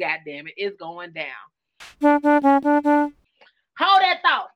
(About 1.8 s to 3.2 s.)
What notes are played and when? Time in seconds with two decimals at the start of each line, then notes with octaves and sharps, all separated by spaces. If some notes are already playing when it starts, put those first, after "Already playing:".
2.02 D4
2.23 D4
2.43 C#4
2.64 D4
2.84 D4